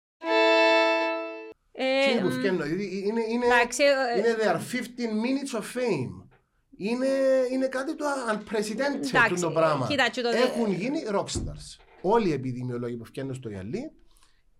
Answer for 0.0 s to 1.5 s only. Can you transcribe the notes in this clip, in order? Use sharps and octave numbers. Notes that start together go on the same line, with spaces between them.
E4 A4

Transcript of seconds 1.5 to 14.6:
Ε, είναι, είναι, είναι, ε, είναι there are 15 minutes of fame. Είναι, είναι κάτι το unprecedented το πράγμα. Έχουν γίνει rockstars όλοι οι επιδημιολόγοι που φτιάχνουν στο γυαλί,